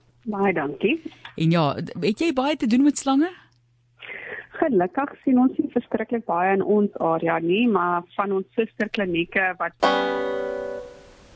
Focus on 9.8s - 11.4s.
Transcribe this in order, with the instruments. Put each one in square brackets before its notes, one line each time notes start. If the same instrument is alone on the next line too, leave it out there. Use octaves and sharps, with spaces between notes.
[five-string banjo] G3 B3 C#4